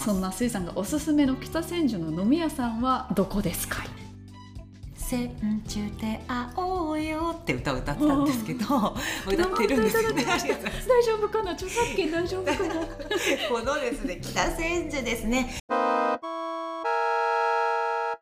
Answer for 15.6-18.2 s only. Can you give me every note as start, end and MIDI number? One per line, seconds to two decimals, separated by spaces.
15.70 16.14 58
15.70 16.14 60
15.70 16.14 63
15.70 16.14 71
15.70 16.14 72
15.70 16.14 75
16.23 16.83 64
16.23 16.83 85
16.84 18.13 70
16.84 18.13 76
16.84 18.13 80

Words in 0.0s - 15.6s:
そんな水産がおすすめの北千住の飲み屋さんはどこですか？戦中で会おうよって歌を歌ってたんですけど、歌ってるんですよね。大丈夫かな？著作権大丈夫かな？このですね、北千住ですね。